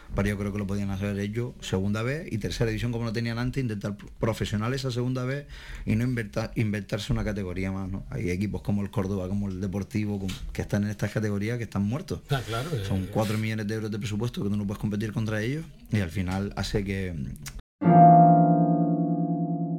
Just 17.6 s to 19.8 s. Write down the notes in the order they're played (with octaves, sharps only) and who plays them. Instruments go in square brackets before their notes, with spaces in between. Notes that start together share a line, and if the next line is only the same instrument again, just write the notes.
[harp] E3 F3 A#3 C#4 D4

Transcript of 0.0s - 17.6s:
pero yo creo que lo podían hacer ellos segunda vez y tercera división como lo tenían antes, intentar profesional esa segunda vez y no inventar, inventarse una categoría más. ¿no? Hay equipos como el Córdoba como el Deportivo, que están en estas categorías, que están muertos. Ah, claro. eh, Son 4 millones de euros de presupuesto que tú no puedes competir contra ellos y al final hace que,